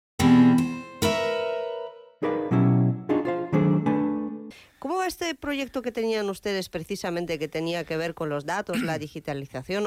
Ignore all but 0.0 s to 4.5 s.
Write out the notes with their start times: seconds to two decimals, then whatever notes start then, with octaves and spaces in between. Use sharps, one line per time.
0.19 B2 E3 G3 C4 G#4
0.58 C5
1.02 A#4 B4 C#5 E5
2.22 D#4 G#4 A#4 B4 D5 F5
2.51 B2 F#3 C#4 E4 G4
3.09 D4 D#4 F4 F#4 G#4
3.25 F4 C5 F5
3.52 D#3 F#3 A3 D4 G#4 C5
3.86 A3 D4 B4 G#5